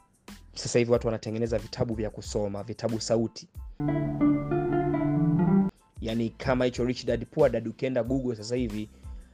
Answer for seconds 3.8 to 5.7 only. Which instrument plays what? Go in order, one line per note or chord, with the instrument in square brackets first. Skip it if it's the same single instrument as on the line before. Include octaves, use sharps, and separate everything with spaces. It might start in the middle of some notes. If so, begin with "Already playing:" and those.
Already playing: [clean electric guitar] D3
D2 E4
D2
D2 D4
D2
D3 F4
D3 F4
D3
E4
D3
E3
G2
F3
G3